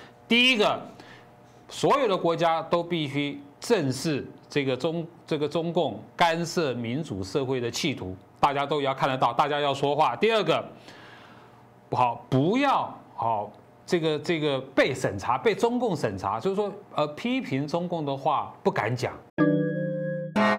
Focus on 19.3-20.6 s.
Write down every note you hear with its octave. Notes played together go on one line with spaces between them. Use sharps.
D#3 F#3 D4 D#4 B4 D5 G#6
C5
G#2 B2 G#3 E5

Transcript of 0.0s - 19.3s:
第一个，所有的国家都必须正视这个中这个中共干涉民主社会的企图，大家都要看得到，大家要说话。第二个。好，不要好，这个这个被审查，被中共审查，就是说，呃，批评中共的话不敢讲，